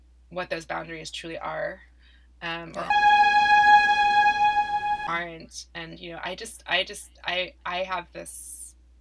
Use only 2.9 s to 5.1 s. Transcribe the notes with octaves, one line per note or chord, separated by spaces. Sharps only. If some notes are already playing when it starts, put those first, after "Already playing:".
Already playing: G#5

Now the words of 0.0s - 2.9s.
what those boundaries truly are um, or yeah.